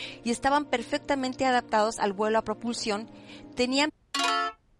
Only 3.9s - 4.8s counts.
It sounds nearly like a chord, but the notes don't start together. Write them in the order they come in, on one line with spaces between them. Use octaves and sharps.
C#4 F4 B4 A4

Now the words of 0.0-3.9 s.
y estaban perfectamente adaptados al vuelo a propulsión, tenían